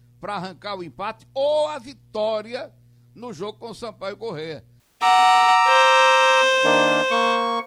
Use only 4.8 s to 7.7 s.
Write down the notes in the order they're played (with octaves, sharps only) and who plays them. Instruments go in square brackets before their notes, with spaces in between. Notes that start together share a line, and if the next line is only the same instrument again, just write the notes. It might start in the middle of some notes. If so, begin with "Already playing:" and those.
[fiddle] F#5 [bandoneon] A#5 D6 E6
[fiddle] C5
[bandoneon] D#3 A#3 D4
A#3 C#6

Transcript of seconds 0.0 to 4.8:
para arrancar o empate ou a vitória no jogo com o Sampaio Correia.